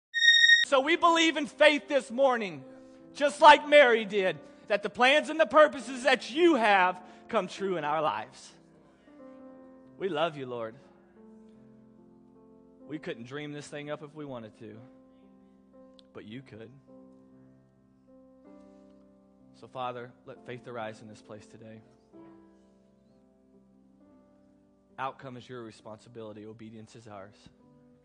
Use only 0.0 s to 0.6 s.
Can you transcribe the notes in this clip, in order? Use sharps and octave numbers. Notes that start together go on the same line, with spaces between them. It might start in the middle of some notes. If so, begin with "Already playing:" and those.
A#6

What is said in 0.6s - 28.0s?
so we believe in faith this morning, just like Mary did that the plans and the purposes that you have come true in our lives. We love you, Lord. We couldn't dream this thing up if we wanted to, but you could. So, Father, let faith arise in this place today. Outcome is your responsibility, obedience is ours.